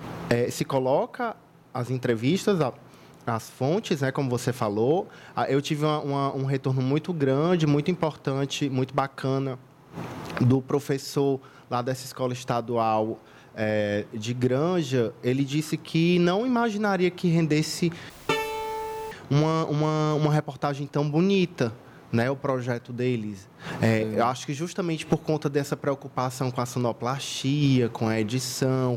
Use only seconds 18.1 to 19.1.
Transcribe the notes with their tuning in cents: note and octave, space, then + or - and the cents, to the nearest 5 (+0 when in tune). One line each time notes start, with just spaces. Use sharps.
A4 +0 D5 +0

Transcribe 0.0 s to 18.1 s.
é, se coloca as entrevistas, a- as fontes, né, como você falou. Ah, Eu tive uma- uma- um retorno muito grande, muito importante, muito bacana do professor lá dessa escola estadual é, de Granja. Ele disse que não imaginaria que rendesse